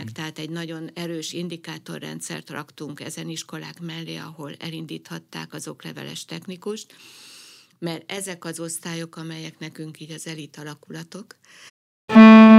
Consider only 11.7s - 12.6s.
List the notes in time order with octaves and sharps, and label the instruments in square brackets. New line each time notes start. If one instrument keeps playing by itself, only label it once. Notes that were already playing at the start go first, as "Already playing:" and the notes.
[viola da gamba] A3